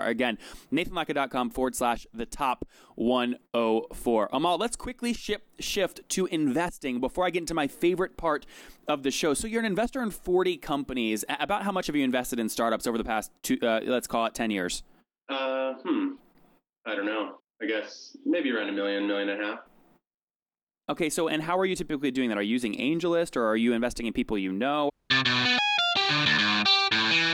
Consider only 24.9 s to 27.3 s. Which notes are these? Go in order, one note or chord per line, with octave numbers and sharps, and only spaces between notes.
C3
B2
B3
G#5
F5
G4
D3
D2
G#2
G4
A2
E3